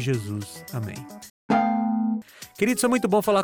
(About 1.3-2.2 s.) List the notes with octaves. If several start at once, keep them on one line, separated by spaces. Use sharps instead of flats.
A3 B3 F5 G5